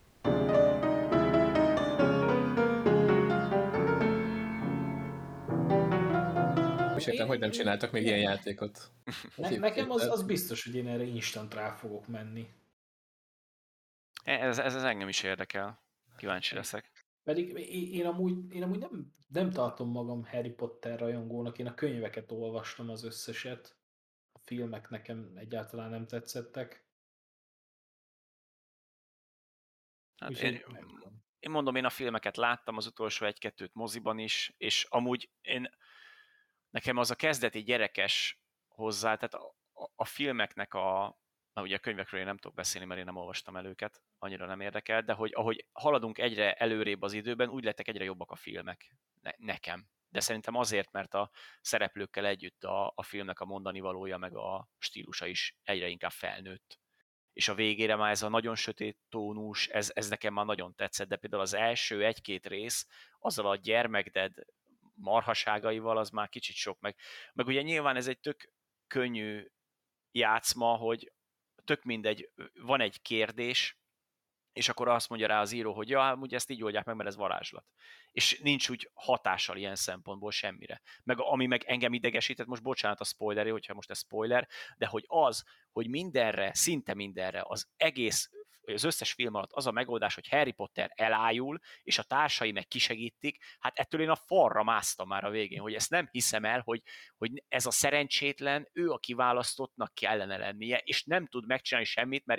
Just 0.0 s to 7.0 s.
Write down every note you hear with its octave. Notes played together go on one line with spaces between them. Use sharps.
D2 C3 F3 G#3 D4 D5
D#5
D4 D5
D#4 D#5
D2 C3 F3 G#3 E4 E5
E4 E5
D#4 D#5
D4 D5
F2 C#3 F3 G#3 C#4 C#5
A#4
B3 B4
A#3 A#4
F2 C#3 F3 G#3 G#4
F#3 F#4
F4
G3 G4
F#1 F2 C#3 F#3 A4
A#4
A3 A4
F#1 F2 C#3 F#3
E1 E2 C#3 E3
G3 G4
F#3 F#4
E4
F4
E1 E2 C#3 E3 F4
E4
F4